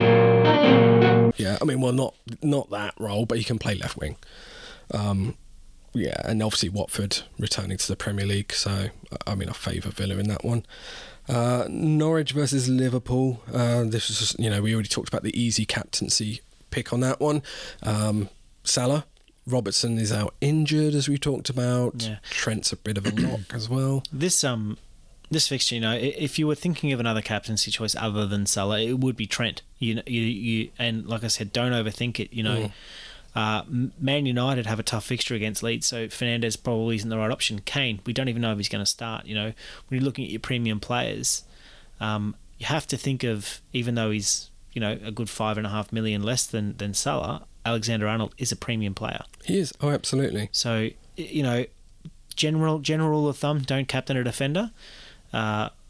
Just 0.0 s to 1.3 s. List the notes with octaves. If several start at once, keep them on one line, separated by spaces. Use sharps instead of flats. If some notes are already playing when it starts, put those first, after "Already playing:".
Already playing: A#2 F#3 A#3
D#4
D4
A#2 F#3 A#3 C4
F#4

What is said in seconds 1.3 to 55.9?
Yeah, I mean, well, not not that role, but he can play left wing. Um, yeah, and obviously Watford returning to the Premier League, so I mean, I favour Villa in that one. Uh, Norwich versus Liverpool. Uh, this was, just, you know, we already talked about the easy captaincy pick on that one. Um, Salah, Robertson is out injured, as we talked about. Yeah. Trent's a bit of a lock as well. This um this fixture, you know, if you were thinking of another captaincy choice other than Salah, it would be Trent. You know, you, you and like I said, don't overthink it. You know, Mm. Uh, Man United have a tough fixture against Leeds, so Fernandes probably isn't the right option. Kane, we don't even know if he's going to start. You know, when you're looking at your premium players, um, you have to think of even though he's you know a good five and a half million less than than Salah, Alexander Arnold is a premium player. He is. Oh, absolutely. So you know, general general rule of thumb: don't captain a defender. Uh,